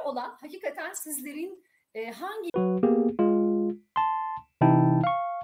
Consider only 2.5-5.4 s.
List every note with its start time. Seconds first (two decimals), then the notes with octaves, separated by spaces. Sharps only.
2.54 F#3 F#4 B4
2.83 A#3 B3 G4 G#4
3.19 G#3 F4
3.96 A5 C6
4.61 C3 E3 D#4 E4 G5 A5
5.04 F5 C#6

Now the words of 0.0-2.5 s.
olan hakikaten sizlerin e, hangi